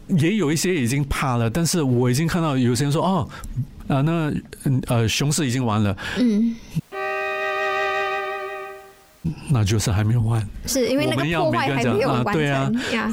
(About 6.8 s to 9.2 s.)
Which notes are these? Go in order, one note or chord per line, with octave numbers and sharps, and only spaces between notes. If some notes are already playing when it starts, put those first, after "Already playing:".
G4 D#5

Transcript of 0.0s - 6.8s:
也有一些已经怕了，但是我已经看到有些人说哦，啊，那呃，熊市已经完了，嗯，